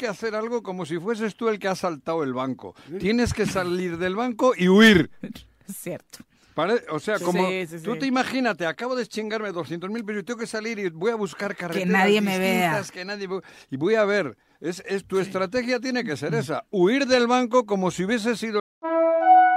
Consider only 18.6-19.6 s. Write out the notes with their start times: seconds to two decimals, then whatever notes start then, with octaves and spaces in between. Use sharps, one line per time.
18.84 E4
19.21 F#5